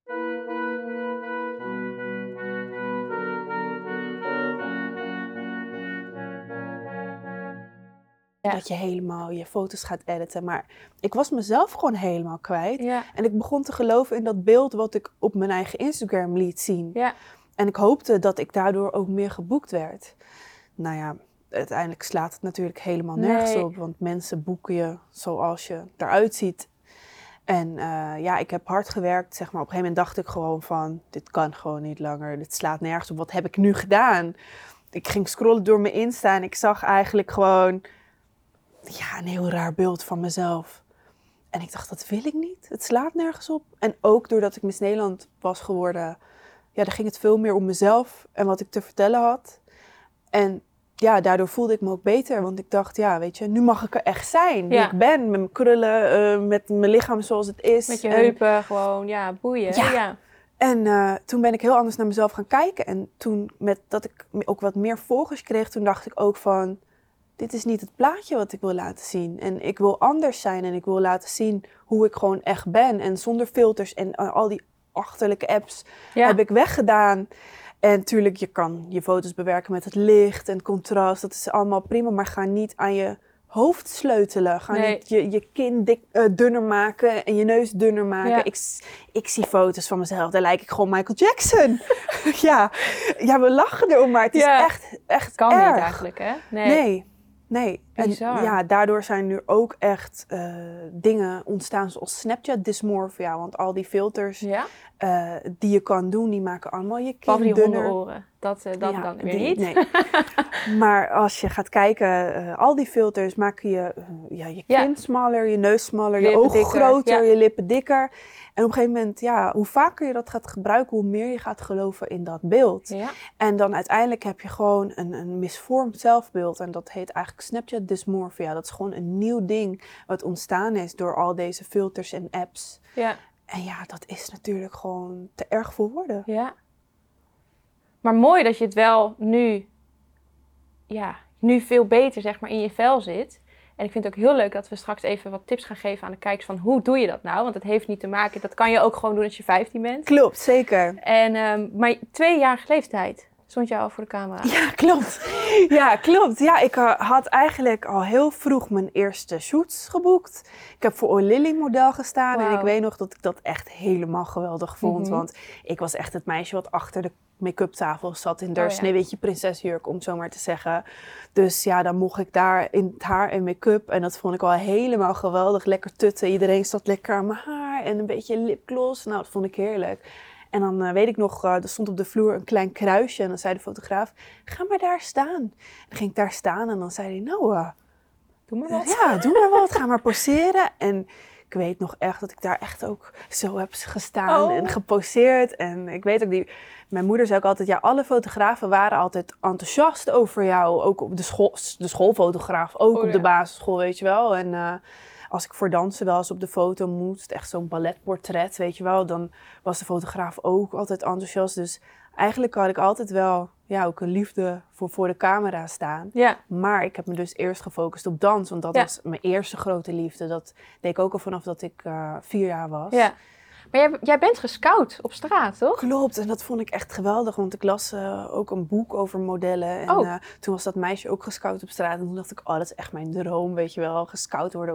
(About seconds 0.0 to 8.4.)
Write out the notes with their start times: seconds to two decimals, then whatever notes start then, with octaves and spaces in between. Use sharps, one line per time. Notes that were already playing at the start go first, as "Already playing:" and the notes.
0.08 A#3 E4 B4
0.45 A#3 E4 B4
0.84 A#3 E4 B4
1.21 A#3 E4 B4
1.58 B2 G3 B3 F#4 B4
1.96 B2 G3 B3 F#4 B4
2.34 B2 G3 B3 F#4 B4
2.70 B2 G3 B3 F#4 B4
3.09 D3 F#3 B3 F#4 A#4
3.47 D3 F#3 B3 F#4 A#4
3.83 D3 F#3 B3 F#4 A#4
4.21 D3 F#3 B3 F#4 A#4
4.59 A#2 F#3 A#3 C#4 F#4
4.97 A#2 F#3 A#3 C#4 F#4
5.33 A#2 F#3 A#3 C#4 F#4
5.71 A#2 F#3 A#3 C#4 F#4
6.09 A#2 F#3 C#4
6.46 A#2 F#3 C#4
6.84 A#2 F#3 C#4
7.21 A#2 F#3 C#4